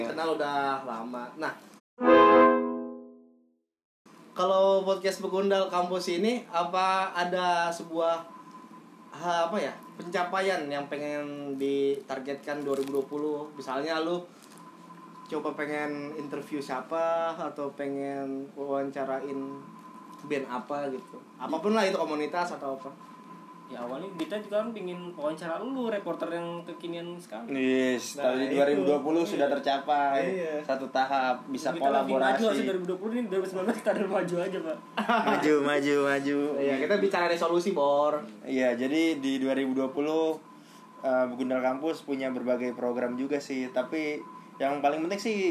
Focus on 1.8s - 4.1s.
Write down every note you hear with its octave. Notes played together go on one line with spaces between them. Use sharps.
B3 E4 G#4 C5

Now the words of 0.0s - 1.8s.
kenal udah lama. Nah,